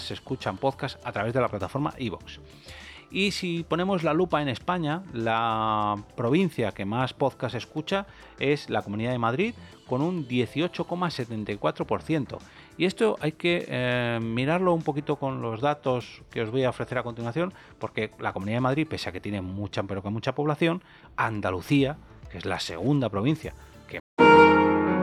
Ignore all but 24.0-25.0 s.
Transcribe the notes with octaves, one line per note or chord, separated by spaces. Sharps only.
F2 D#3 G#3 A#4
F#3